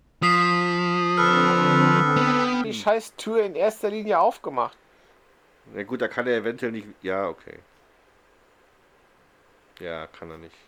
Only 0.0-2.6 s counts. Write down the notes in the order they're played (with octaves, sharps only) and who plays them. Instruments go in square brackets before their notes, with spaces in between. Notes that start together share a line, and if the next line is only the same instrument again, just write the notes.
[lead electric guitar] F3 [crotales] D#6 B6 C7
[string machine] D3 C4 [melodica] A4 B4 [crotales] F6
[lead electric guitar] B3 [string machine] G5